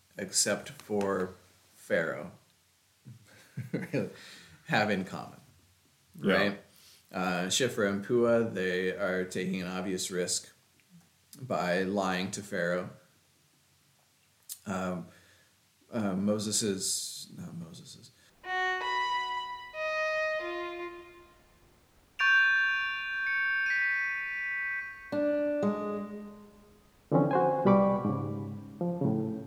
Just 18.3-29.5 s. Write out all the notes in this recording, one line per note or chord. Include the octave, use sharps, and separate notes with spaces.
F#4
B5
D#5
F4
C#6 G6 A6 D7 F7
C#7
B6 D#7
D4
G#3
D3 E3 F3 C4 C#4
F#4 C5 G#5
C2 B2 G3 B5 C#6 D6
G#2 C#3
F3
A2 C#3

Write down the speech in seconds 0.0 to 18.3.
except for Pharaoh, have in common. Right? Yeah. Uh, Shiphrah and Puah, they are taking an obvious risk by lying to Pharaoh. Um, uh, Moses's not Moses's